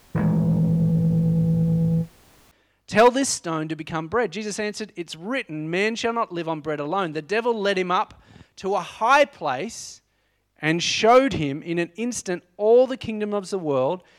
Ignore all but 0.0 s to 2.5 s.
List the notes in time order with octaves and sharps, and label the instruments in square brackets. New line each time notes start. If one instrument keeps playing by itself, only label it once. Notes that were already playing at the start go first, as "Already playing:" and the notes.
[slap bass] D#1 A1 G#3 [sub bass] E3